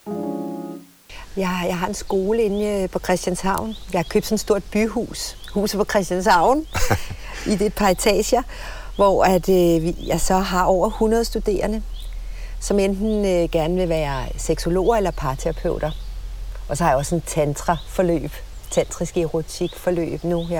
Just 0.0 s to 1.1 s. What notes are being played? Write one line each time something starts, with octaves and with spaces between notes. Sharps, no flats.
E3 F3 G#3 C#4 D4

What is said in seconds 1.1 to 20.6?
Jeg, jeg har en skole inde øh, på Christianshavn. Jeg har købt sådan et stort byhus. Huset på Christianshavn. I det et par etager. Hvor at, øh, jeg så har over 100 studerende, som enten øh, gerne vil være seksologer eller parterapeuter. Og så har jeg også en tantra-forløb, tantrisk erotik-forløb nu, jeg